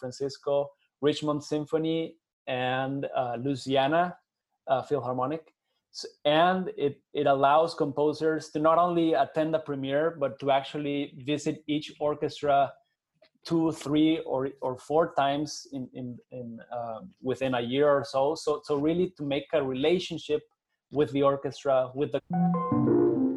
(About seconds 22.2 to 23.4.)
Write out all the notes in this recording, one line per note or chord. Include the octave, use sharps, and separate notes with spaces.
F3 F#5
B4 C6
A2 C3 A#3 C#4 D4
D4 E4 F4 G#4 A#4
C4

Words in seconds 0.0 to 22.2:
Francisco, Richmond Symphony, and uh, Louisiana uh, Philharmonic. So, and it, it allows composers to not only attend the premiere, but to actually visit each orchestra two, three, or, or four times in, in, in uh, within a year or so. So, so really to make a relationship with the orchestra, with the